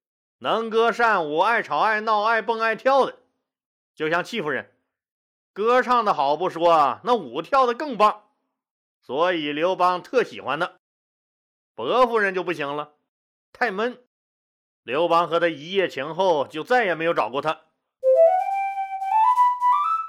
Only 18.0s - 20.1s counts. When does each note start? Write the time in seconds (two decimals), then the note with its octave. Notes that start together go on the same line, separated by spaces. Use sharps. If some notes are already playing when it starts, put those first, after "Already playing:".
18.03 C5
18.15 E5
18.27 F#5
18.39 G5
18.51 G5
19.00 G5
19.11 A5
19.24 B5
19.36 B5
19.61 B5
19.73 D6
19.84 E6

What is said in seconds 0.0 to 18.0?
能歌善舞、爱吵爱闹、爱蹦爱跳的，就像戚夫人。歌唱的好不说，那舞跳的更棒，所以刘邦特喜欢他。薄夫人就不行了，太闷。刘邦和他一夜情后，就再也没有找过她。